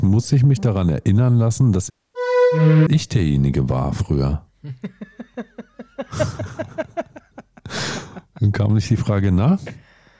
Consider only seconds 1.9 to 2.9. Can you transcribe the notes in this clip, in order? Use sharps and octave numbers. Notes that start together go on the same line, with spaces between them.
B4
D#3